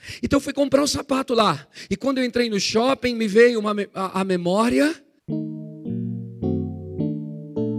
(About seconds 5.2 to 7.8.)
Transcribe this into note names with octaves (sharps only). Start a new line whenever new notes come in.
D#3 A3 D#4
A#2 F#3 A#3
F#2 D#3 A3 C4 F#4
D#3 A3 D4
A#2 A3 D4 A4